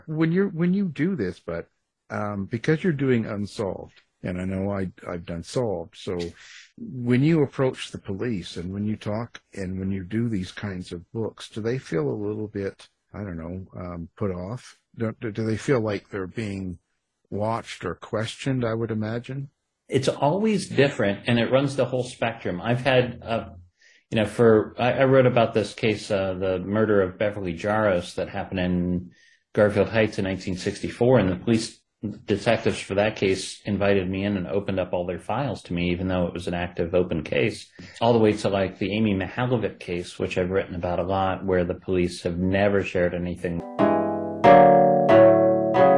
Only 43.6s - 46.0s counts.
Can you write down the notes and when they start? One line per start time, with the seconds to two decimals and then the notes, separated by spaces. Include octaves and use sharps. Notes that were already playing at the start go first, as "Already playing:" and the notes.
Already playing: G3 B3
43.79 G2 E3 G#3
44.44 D3 F#3 A#3
45.09 A2 F#3 A3
45.74 C#3 F#3 B3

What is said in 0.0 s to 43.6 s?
when you're when you do this, but um, because you're doing unsolved, and I know I I've done solved, so when you approach the police and when you talk and when you do these kinds of books, do they feel a little bit I don't know um, put off? Do, do they feel like they're being watched or questioned? I would imagine. it's always different and it runs the whole spectrum. I've had, uh, you know, for, I, I wrote about this case, uh, the murder of Beverly Jaros that happened in Garfield Heights in 1964 and the police detectives for that case invited me in and opened up all their files to me, even though it was an active open case, all the way to like the Amy Mihaljevic case, which I've written about a lot, where the police have never shared anything